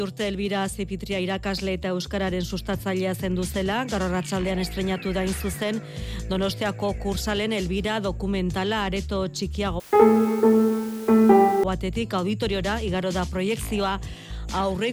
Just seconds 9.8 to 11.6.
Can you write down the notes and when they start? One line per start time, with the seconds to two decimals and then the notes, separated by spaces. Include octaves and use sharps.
9.93 G#4
9.99 A3 A4
10.43 A3 A4
11.08 A3 A4
11.29 G3 G4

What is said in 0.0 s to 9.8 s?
urte elbira zepitria irakasle eta euskararen sustatzailea zendu zela, gaur arratsaldean estrenatu da zuzen Donostiako kursalen elbira dokumentala areto txikiago